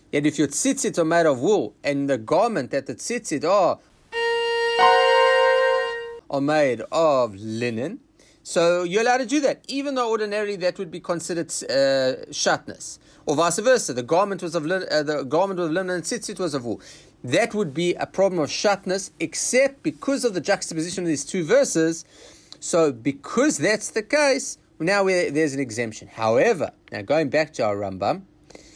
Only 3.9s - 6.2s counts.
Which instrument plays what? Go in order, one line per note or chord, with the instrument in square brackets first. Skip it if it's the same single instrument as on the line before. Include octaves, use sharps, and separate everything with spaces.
[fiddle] A#4
[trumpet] C5 [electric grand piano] F#5 A#5 C6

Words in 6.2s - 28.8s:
are made of linen, so you're allowed to do that, even though ordinarily that would be considered uh, shatness, or vice versa. The garment was of linen, uh, the garment of linen and tzitzit was of wool. That would be a problem of shatness, except because of the juxtaposition of these two verses. So, because that's the case, now there's an exemption. However, now going back to our Rambam,